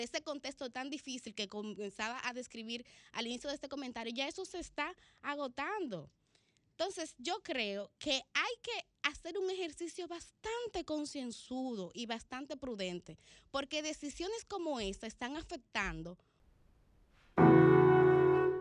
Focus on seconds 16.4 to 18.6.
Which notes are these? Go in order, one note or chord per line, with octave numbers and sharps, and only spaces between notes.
E2 C#3 F#4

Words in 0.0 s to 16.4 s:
ese contexto tan difícil que comenzaba a describir al inicio de este comentario, ya eso se está agotando. Entonces, yo creo que hay que hacer un ejercicio bastante concienzudo y bastante prudente, porque decisiones como esta están afectando